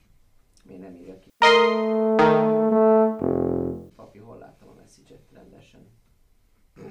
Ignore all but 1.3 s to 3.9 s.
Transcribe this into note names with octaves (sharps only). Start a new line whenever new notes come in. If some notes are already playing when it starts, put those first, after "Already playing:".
A3 A#4 D#5 C6
D#3
A3
F1